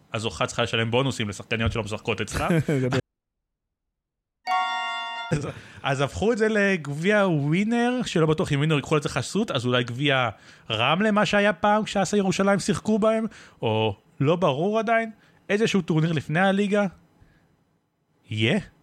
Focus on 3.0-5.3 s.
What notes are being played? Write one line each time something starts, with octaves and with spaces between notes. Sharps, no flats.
F5 F#5 A#5 C#6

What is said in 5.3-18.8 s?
אז, אז הפכו את זה לגביע ווינר, שלא בטוח אם ווינר ייקחו לזה חסות, אז אולי גביע רמלה, מה שהיה פעם כשאסה ירושלים שיחקו בהם, או לא ברור עדיין, איזשהו טורניר לפני הליגה. יהיה?